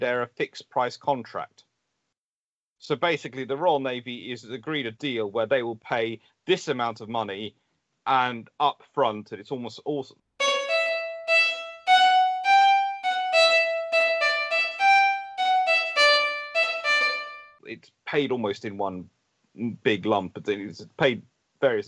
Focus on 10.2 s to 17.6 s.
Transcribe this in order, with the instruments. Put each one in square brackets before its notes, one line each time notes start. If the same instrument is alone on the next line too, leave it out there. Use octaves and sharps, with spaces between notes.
[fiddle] C#5
E5
E5
F#5
G5
F#5
E5
E5
D5
E5
G5
F#5
E5
D5
E5
D5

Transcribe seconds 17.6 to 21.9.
it's paid almost in one big lump. But it's paid various